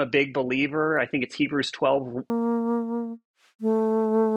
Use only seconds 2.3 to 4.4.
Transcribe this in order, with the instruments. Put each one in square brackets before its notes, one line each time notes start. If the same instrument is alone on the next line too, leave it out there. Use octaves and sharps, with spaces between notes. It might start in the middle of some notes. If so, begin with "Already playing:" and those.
Already playing: [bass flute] A#3
A3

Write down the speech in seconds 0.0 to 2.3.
a big believer. I think it's Hebrews 12